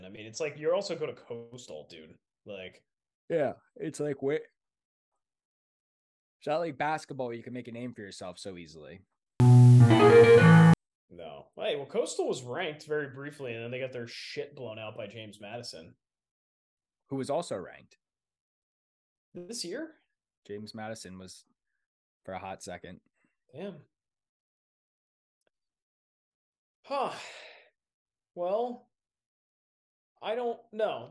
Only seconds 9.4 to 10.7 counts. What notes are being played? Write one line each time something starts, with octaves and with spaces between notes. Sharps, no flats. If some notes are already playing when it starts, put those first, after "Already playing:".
Already playing: B2
A#2
E4
G#4
A#4
A#4
A2 E3 B4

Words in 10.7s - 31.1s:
No. Hey, well, Coastal was ranked very briefly, and then they got their shit blown out by James Madison, who was also ranked this year. James Madison was for a hot second. Damn. Huh. Well, I don't know.